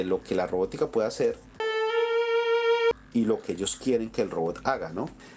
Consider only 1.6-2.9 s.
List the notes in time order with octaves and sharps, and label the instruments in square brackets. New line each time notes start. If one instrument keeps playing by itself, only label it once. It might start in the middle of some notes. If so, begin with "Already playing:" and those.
Already playing: [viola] A4
A#4